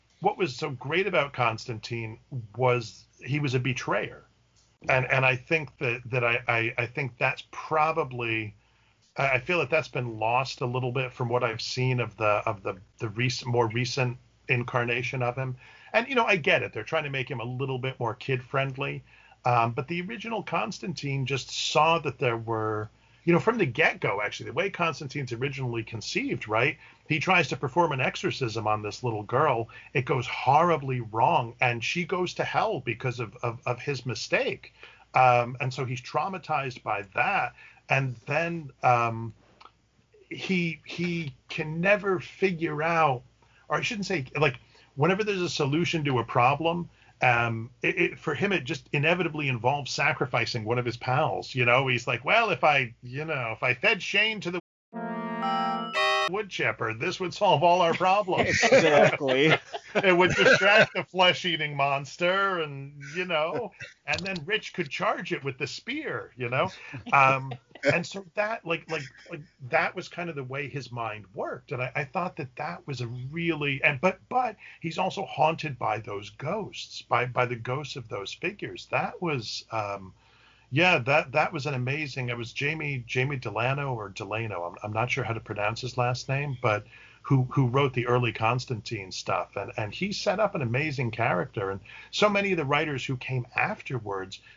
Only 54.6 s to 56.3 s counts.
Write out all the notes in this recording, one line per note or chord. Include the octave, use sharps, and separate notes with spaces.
F3 A3 A#3
G5 E6
G4 D#5 C#6 B6 E7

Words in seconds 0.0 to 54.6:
what was so great about Constantine was he was a betrayer, and and I think that that I I, I think that's probably I feel that that's been lost a little bit from what I've seen of the of the the recent more recent incarnation of him. And you know, I get it; they're trying to make him a little bit more kid friendly. Um, but the original Constantine just saw that there were you know, from the get go, actually, the way Constantine's originally conceived, right? He tries to perform an exorcism on this little girl. It goes horribly wrong, and she goes to hell because of, of, of his mistake. Um, and so he's traumatized by that. And then um, he he can never figure out, or I shouldn't say, like, whenever there's a solution to a problem, um, it, it, for him, it just inevitably involves sacrificing one of his pals. You know, he's like, well, if I, you know, if I fed Shane to the